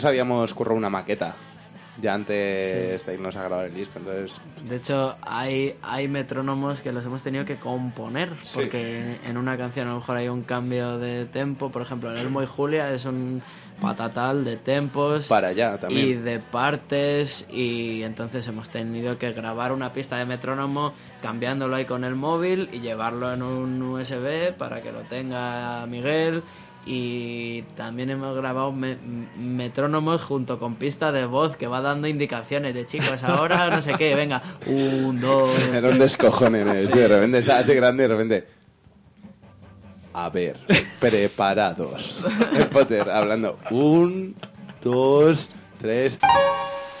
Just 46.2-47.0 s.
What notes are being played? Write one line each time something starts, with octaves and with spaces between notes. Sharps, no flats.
G5
A#5
C#5